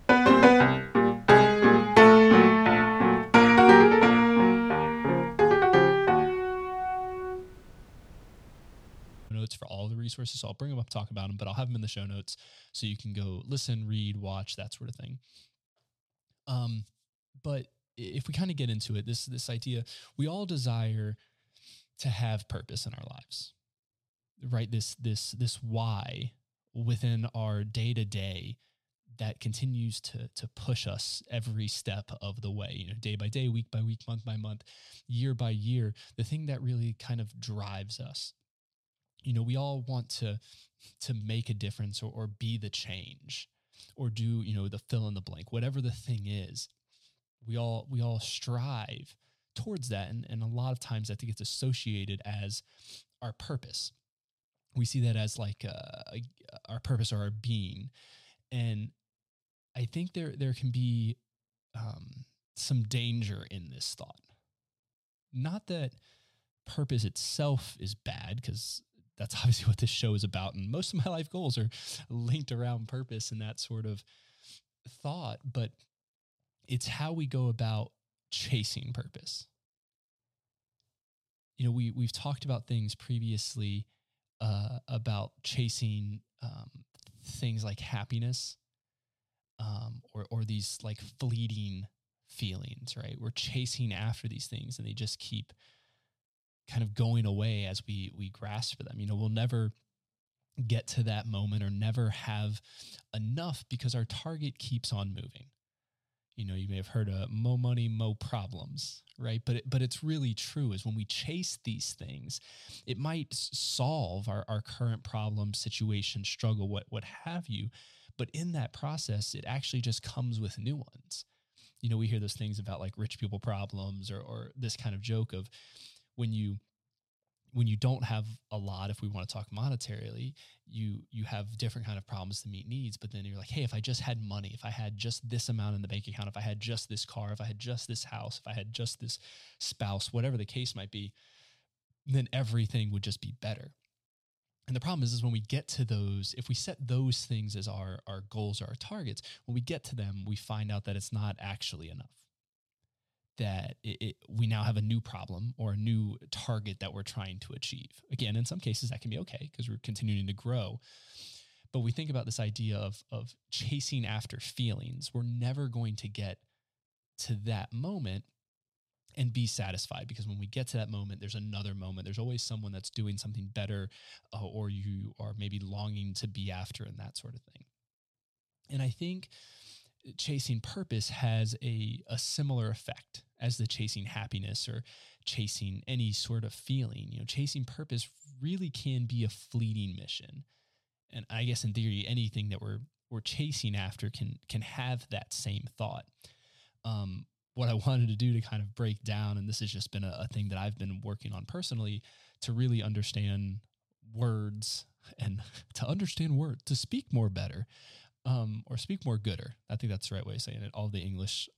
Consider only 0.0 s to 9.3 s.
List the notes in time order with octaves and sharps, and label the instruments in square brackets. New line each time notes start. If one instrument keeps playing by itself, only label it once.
[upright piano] B3 B4
A#2 G3 C4 C5
B3 B4
C2
A#2 G3
C2 G#3 G#4
A#2 G3
A#1 A3 A4
A#2 F#3
A#1
A#2 F#3
A#1 A#3 A#4
F#4
A#2 F#3 G4
G#4
A4
A#1 A#3 A#4
A#2 F#3
D#2
C#3 F3
D#2 G#4
G4
F#4
C#3 F3 G4
D#2 F#4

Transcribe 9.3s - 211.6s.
notes for all the resources. So I'll bring them up, talk about them, but I'll have them in the show notes so you can go listen, read, watch, that sort of thing. Um, but if we kind of get into it, this this idea, we all desire to have purpose in our lives, right? This this this why within our day to day that continues to to push us every step of the way you know day by day week by week month by month year by year the thing that really kind of drives us you know we all want to to make a difference or, or be the change or do you know the fill in the blank whatever the thing is we all we all strive towards that and, and a lot of times think it's associated as our purpose we see that as like uh, our purpose or our being and I think there there can be um, some danger in this thought. Not that purpose itself is bad, because that's obviously what this show is about, and most of my life goals are linked around purpose and that sort of thought. But it's how we go about chasing purpose. You know, we we've talked about things previously uh, about chasing um, things like happiness um, or or these like fleeting feelings, right? We're chasing after these things, and they just keep kind of going away as we we grasp for them. You know, we'll never get to that moment or never have enough because our target keeps on moving. You know, you may have heard of mo money, mo problems, right? But it, but it's really true is when we chase these things, it might solve our, our current problem, situation, struggle, what what have you. But in that process, it actually just comes with new ones. You know, we hear those things about like rich people problems or, or this kind of joke of when you when you don't have a lot if we want to talk monetarily you you have different kind of problems to meet needs but then you're like hey if i just had money if i had just this amount in the bank account if i had just this car if i had just this house if i had just this spouse whatever the case might be then everything would just be better and the problem is, is when we get to those, if we set those things as our, our goals or our targets, when we get to them, we find out that it's not actually enough. That it, it, we now have a new problem or a new target that we're trying to achieve. Again, in some cases, that can be okay because we're continuing to grow. But we think about this idea of, of chasing after feelings. We're never going to get to that moment and be satisfied because when we get to that moment there's another moment there's always someone that's doing something better uh, or you are maybe longing to be after and that sort of thing and i think chasing purpose has a, a similar effect as the chasing happiness or chasing any sort of feeling. You know chasing purpose really can be a fleeting mission. And i guess in theory anything that we're we're chasing after can can have that same thought. Um, what I wanted to do to kind of break down, and this has just been a, a thing that I've been working on personally to really understand words and to understand words, to speak more better um, or speak more gooder. I think that's the right way of saying it. All the English